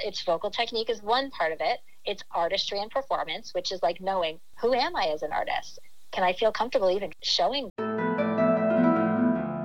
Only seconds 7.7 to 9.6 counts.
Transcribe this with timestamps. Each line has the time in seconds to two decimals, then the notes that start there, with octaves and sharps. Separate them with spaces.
7.78 A2 A4
7.97 F3 B3 B4
8.17 A2 D5
8.37 F3 B3 E5
8.56 A2 E5
8.70 F4
8.77 F3 B3
8.83 E4
8.96 A2 F4
9.16 F3 B3
9.35 D2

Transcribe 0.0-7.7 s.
its vocal technique is one part of it. It's artistry and performance, which is like knowing who am I as an artist? Can I feel comfortable even showing